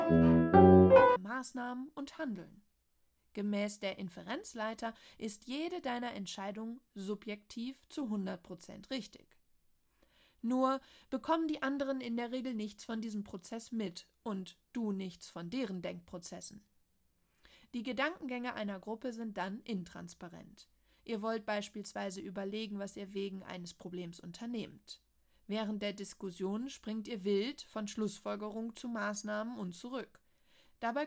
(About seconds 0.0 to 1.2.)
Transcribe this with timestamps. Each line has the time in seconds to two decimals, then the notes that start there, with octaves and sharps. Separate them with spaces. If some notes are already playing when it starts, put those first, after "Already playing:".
Already playing: E4
0.09 E2
0.53 F#2 G4
0.90 C5
0.96 B4